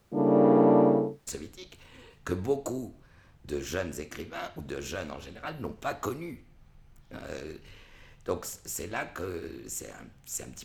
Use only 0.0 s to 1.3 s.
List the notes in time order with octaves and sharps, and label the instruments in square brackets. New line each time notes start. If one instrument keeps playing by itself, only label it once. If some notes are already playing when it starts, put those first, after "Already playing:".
[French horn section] C#3 G3 A#3 D4 E4 A4